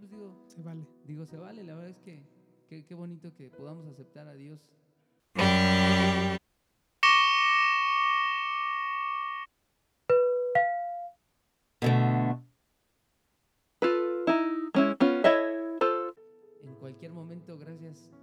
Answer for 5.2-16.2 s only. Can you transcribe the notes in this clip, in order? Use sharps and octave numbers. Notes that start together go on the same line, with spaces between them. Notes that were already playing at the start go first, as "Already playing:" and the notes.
F#2 G3 G4
C#6 D6 A#6 C#7 E7 G7
B4
F5
B2 D3 A3
F4 A4 B4
D#4 E4
G#3 C#4 E4
B3 C#4 F4
E4 A4 C#5 D#5 E5
F4 A4 C5